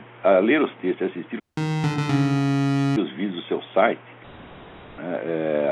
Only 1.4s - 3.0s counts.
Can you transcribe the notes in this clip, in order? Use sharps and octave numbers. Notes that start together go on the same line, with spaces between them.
D#3
D3
D3
C#3